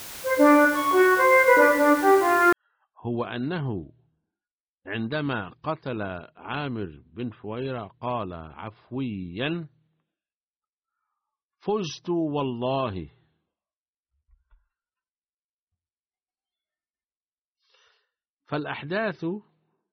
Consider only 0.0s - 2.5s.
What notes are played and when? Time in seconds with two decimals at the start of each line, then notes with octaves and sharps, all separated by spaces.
0.25 C5
0.39 D4
0.74 C#6
0.93 F#4
1.18 C5
1.46 B4
1.58 D4
1.76 D4
2.00 G4
2.21 F4